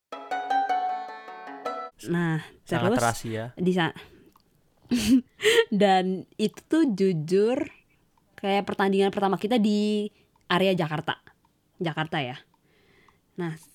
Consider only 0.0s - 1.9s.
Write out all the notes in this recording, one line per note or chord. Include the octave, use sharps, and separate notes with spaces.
C#3 E5
C#3 F#5
C#3 G5
A3 F#5
A3
A3
F#3
C#3
B3 E5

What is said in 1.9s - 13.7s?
nah Sangat terus terasi ya. di sa- dan itu tuh jujur kayak pertandingan pertama kita di area Jakarta Jakarta ya nah